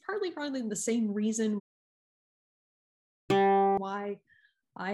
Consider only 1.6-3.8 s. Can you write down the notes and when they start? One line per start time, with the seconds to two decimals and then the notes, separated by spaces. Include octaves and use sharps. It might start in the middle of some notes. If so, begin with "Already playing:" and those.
3.30 G3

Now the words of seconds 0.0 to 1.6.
partly probably the same reason